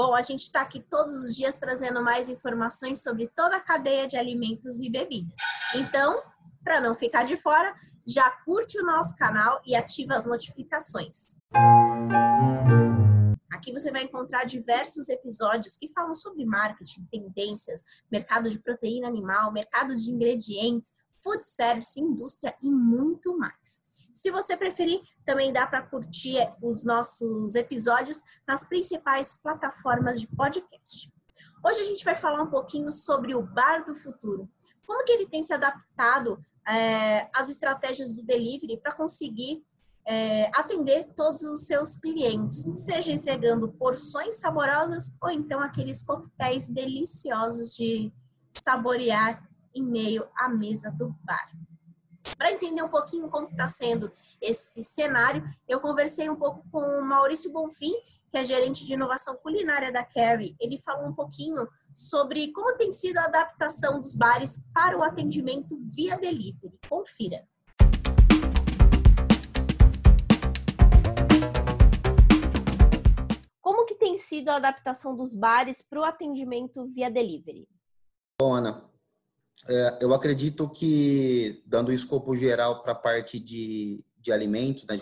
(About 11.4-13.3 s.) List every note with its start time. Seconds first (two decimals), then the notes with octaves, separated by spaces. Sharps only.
11.53 A#2 F4 C5 F5 G#5
12.10 G4 D5 G#5
12.38 C3
12.66 A#2 D4 G4 A#4
12.94 G#2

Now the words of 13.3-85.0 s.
Aqui você vai encontrar diversos episódios que falam sobre marketing, tendências, mercado de proteína animal, mercado de ingredientes, food service, indústria e muito mais. Se você preferir, também dá para curtir os nossos episódios nas principais plataformas de podcast. Hoje a gente vai falar um pouquinho sobre o bar do futuro. Como que ele tem se adaptado é, às estratégias do delivery para conseguir é, atender todos os seus clientes, seja entregando porções saborosas ou então aqueles coquetéis deliciosos de saborear em meio à mesa do bar. Para entender um pouquinho como está sendo esse cenário, eu conversei um pouco com o Maurício Bonfim, que é gerente de inovação culinária da Carrie. Ele falou um pouquinho sobre como tem sido a adaptação dos bares para o atendimento via delivery. Confira. Como que tem sido a adaptação dos bares para o atendimento via delivery? Bom, Ana, eu acredito que, dando um escopo geral para a parte de, de alimentos, né, de